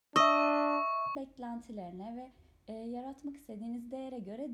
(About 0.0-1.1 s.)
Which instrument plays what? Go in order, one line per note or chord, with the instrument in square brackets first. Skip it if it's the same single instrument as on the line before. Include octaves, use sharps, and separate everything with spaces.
[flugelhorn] D4 [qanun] D#5 [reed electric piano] E5 E6 [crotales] C#6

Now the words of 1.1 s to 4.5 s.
beklentilerine ve e, yaratmak istediğiniz değere göre